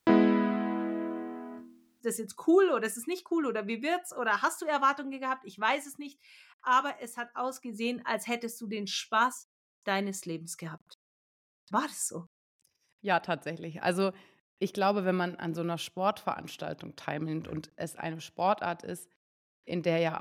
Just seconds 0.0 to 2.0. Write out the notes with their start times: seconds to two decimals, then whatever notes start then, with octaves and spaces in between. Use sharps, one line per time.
0.07 G#3 B3 E4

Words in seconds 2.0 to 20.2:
das jetzt cool oder ist es nicht cool oder wie wird's oder hast du Erwartungen gehabt? Ich weiß es nicht. Aber es hat ausgesehen, als hättest du den Spaß deines Lebens gehabt. War das so? Ja, tatsächlich. Also ich glaube, wenn man an so einer Sportveranstaltung teilnimmt und es eine Sportart ist, in der ja